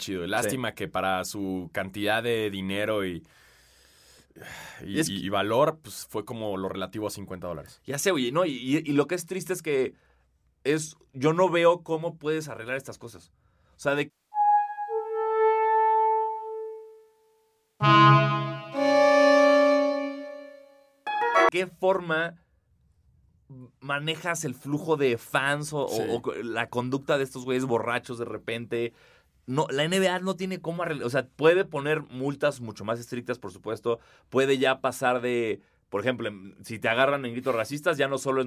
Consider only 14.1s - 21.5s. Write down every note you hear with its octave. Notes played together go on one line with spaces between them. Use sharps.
G#5
A4
C#3 G#3 E4
C#4 D5
G#5
A#4
E4 F#4 C#5 E5